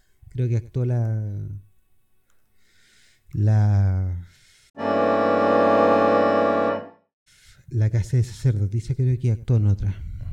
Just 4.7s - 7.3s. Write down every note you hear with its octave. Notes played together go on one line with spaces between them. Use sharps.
G2 E3 A3 A#3 C#4 D5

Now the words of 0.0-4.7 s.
Creo que actuó la. La.